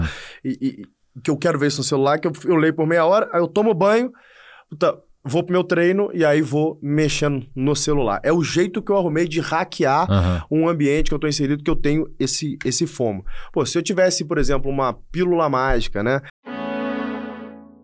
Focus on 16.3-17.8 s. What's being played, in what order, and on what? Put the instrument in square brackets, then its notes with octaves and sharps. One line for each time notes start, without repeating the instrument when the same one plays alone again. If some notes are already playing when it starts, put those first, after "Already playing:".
[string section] E2 A3 B3 C#4